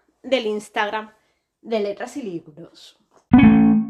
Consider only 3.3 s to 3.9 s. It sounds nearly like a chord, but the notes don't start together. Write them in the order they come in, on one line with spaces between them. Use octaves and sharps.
B3 C#4 A3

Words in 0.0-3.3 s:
del Instagram de Letras y Libros.